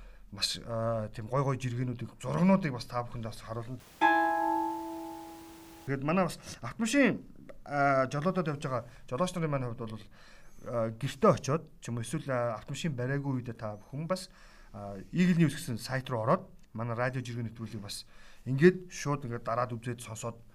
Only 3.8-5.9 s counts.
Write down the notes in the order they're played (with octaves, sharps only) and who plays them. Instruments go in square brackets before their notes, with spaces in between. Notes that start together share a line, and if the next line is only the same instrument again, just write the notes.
[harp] E4 G#5 A5 B5 C6